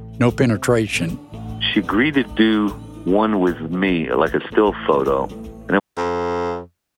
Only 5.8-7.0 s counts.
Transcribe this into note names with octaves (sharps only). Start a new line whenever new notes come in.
F2